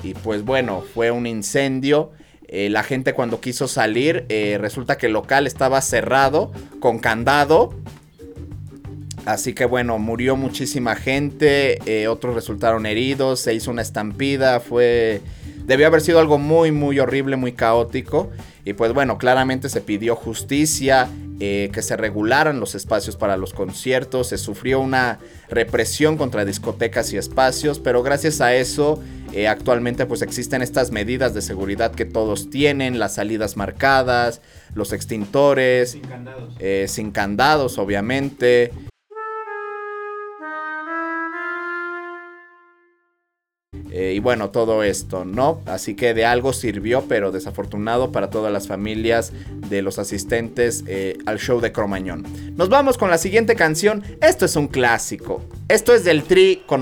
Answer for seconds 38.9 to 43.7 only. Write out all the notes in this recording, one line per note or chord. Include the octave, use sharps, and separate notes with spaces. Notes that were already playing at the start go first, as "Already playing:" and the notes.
G#4
A4
G#4
D#4
E4
F4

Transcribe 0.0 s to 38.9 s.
Y pues bueno, fue un incendio eh, la gente cuando quiso salir, eh, resulta que el local estaba cerrado con candado. Así que bueno, murió muchísima gente, eh, otros resultaron heridos, se hizo una estampida, fue... Debió haber sido algo muy, muy horrible, muy caótico. Y pues bueno, claramente se pidió justicia. que se regularan los espacios para los conciertos, se sufrió una represión contra discotecas y espacios, pero gracias a eso eh, actualmente pues existen estas medidas de seguridad que todos tienen, las salidas marcadas, los extintores, Sin candados. eh, sin candados obviamente,